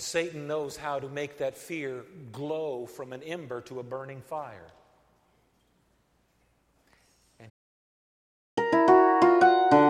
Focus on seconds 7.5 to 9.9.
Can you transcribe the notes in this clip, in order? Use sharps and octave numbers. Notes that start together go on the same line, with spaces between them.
A#4
E4
F#4
F4
F#5
D3